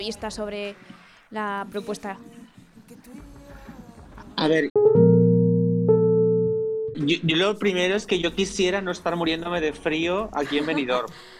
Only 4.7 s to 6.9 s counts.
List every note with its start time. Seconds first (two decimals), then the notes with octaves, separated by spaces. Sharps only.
4.76 G#4
4.85 A4
4.95 A#2 F3 G#3 B3 A#4
5.89 A4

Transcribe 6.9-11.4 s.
yo, yo lo primero es que yo quisiera no estar muriéndome de frío aquí en Benidorm.